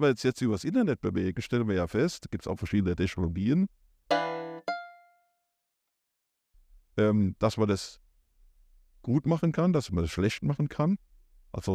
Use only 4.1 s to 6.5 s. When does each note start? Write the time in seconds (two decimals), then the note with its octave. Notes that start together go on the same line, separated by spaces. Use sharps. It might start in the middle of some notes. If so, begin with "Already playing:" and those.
4.11 E3 D4 B4 F5 F#5
4.68 F5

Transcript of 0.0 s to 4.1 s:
wir jetzt, jetzt über das Internet bewegen, stellen wir ja fest, gibt es auch verschiedene Technologien,